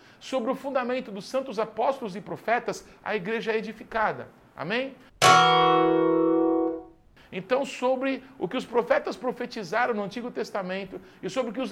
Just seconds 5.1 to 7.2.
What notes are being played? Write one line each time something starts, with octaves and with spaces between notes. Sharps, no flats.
E3 F#4 A#4